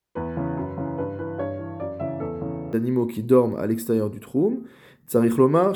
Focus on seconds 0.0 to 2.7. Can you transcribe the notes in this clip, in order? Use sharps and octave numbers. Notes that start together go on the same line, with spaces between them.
E2 B4
C#3 E3
F#2
C#3 E3
G2 B4
E3 B4
G2 C#5
E3
F#2 D5
C#3 E3 E5
E2 A4
C#3 E3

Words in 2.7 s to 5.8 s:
animaux qui dorment à l'extérieur du troum, Tsarich Lomar,